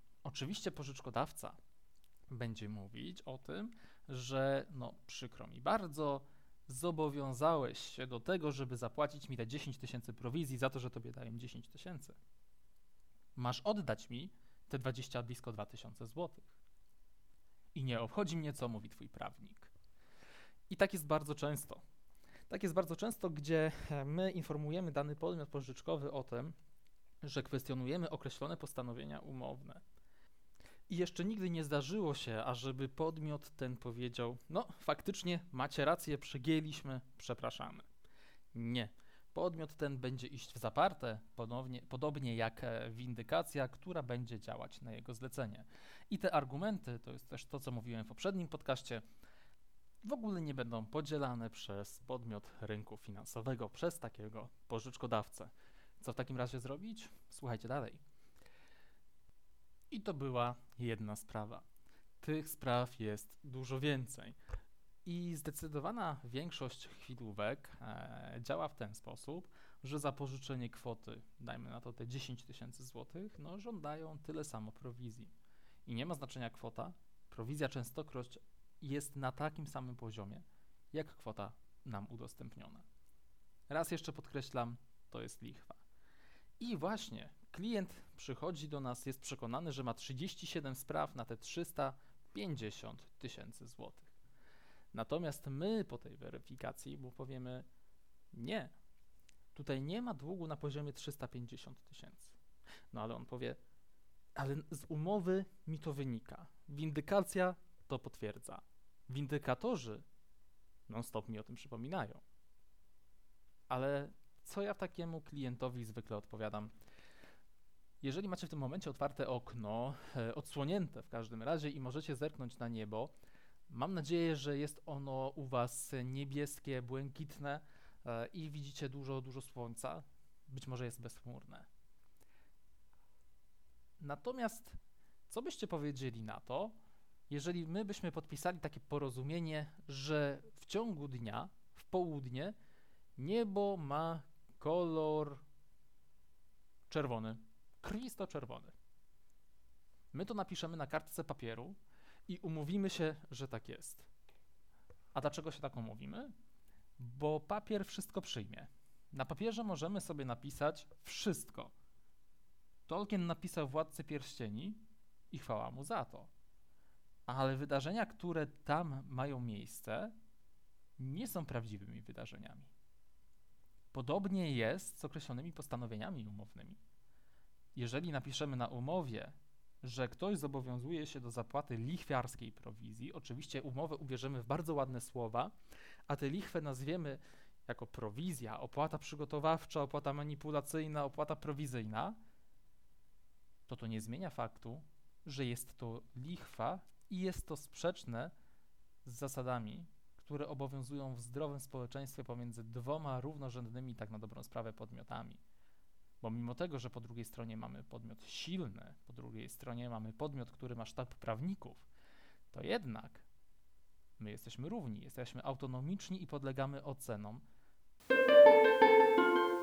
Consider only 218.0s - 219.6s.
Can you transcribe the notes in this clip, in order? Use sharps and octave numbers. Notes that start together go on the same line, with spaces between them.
C5
D5
A4
C5
A4
A4
F4
C5